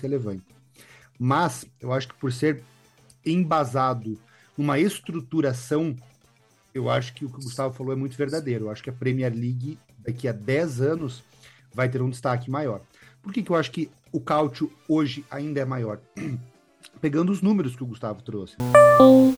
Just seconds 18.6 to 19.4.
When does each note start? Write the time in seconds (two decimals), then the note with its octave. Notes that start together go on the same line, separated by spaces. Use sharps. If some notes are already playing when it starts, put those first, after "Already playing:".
Already playing: B2
18.75 D5
19.00 C4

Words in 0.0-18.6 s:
relevante. Mas eu acho que por ser embasado numa estruturação, eu acho que o que o Gustavo falou é muito verdadeiro. Eu acho que a Premier League, daqui a 10 anos, vai ter um destaque maior. Por que, que eu acho que o cálcio hoje ainda é maior? Pegando os números que o Gustavo trouxe,